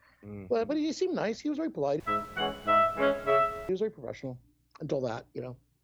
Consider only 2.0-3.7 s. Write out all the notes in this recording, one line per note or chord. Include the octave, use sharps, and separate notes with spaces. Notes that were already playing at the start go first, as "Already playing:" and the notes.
G#2 E5
E3 G#3 C#4 F#5
G#2 E5
E3 G#3 C#4
C#3 E5